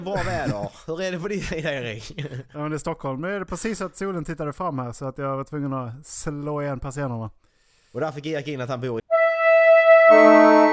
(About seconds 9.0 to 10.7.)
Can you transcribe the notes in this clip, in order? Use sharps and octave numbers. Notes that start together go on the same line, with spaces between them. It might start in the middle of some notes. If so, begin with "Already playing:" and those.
E5
A3 D#4 C#6